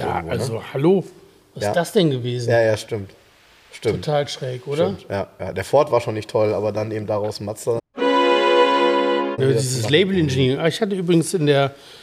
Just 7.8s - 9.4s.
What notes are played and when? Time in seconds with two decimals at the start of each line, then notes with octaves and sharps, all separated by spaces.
7.99 G#3 C#4 F4 B4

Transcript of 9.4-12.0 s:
Ja, dieses machen. Label Engineering. Ah, Ich hatte übrigens in der,